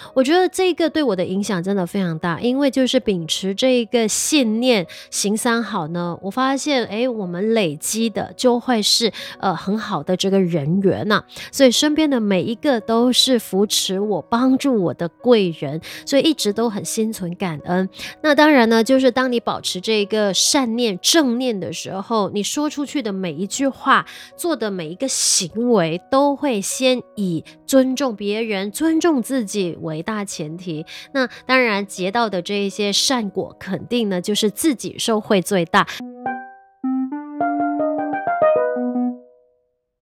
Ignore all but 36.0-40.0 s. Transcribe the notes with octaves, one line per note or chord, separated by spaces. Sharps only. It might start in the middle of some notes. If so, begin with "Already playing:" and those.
Already playing: B3
G5
C4
D4
F5
F5
D#5
G5
G5
F5
D#5
B4
B3
B3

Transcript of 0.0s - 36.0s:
我觉得这个对我的影响真的非常大，因为就是秉持这一个信念行三好呢，我发现诶，我们累积的就会是呃很好的这个人缘呐、所以身边的每一个都是扶持我、帮助我的贵人，所以一直都很心存感恩。那当然呢，就是当你保持这一个善念。正念的时候，你说出去的每一句话，做的每一个行为，都会先以尊重别人、尊重自己为大前提。那当然结到的这一些善果，肯定呢就是自己受惠最大。